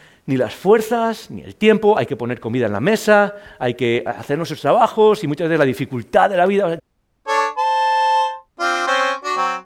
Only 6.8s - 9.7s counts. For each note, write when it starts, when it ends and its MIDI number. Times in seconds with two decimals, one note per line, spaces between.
7.28 7.46 62
7.28 7.46 69
7.28 7.46 73
7.58 8.34 72
7.58 8.34 81
8.60 8.85 60
8.60 8.85 62
8.60 8.85 65
8.87 9.13 60
8.87 9.13 61
8.87 9.13 72
9.24 9.37 62
9.24 9.37 66
9.37 9.55 54
9.37 9.55 60